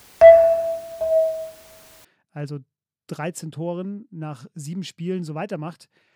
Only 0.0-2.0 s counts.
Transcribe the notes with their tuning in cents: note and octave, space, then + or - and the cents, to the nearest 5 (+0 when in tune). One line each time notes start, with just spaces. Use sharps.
E5 +10
E5 -45